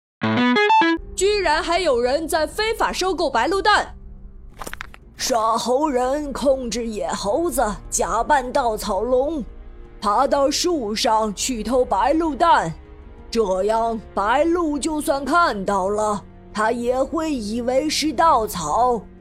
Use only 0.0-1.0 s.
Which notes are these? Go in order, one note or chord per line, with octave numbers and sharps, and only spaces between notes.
A2
B3
G#4
A5
E4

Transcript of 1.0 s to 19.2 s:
居然还有人在非法收购白鹿蛋！耍猴人控制野猴子，假扮稻草龙，爬到树上去偷白鹿蛋，这样白鹿就算看到了。”他也会以为是稻草，